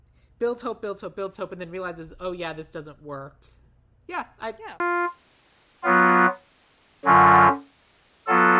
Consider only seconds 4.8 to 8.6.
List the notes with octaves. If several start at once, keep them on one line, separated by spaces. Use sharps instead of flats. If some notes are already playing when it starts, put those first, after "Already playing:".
Already playing: F4
F#3 B3 F4
F#2 D3 F#3 C#4 F4
F#3 B3 F4 A4